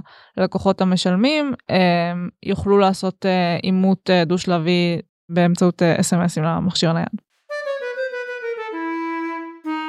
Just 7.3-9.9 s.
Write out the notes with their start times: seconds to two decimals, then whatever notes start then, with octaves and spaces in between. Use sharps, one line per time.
7.50 D5
7.65 C#5
7.81 B4
7.96 C5
8.11 B4
8.27 B4
8.42 A#4
8.57 A4
8.72 E4
9.64 D#4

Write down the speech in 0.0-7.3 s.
הלקוחות המשלמים uh, יוכלו לעשות אימות uh, דו שלבי באמצעות אס.אם.אסים אה, למכשיר הנייד.